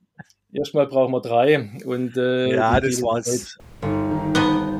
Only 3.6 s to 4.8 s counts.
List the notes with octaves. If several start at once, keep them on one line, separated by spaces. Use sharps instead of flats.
G1 D#4
D#3
B3 C5 D#5 G5 A5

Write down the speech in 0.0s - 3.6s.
Erstmal brauchen wir drei und äh, ja, das war's.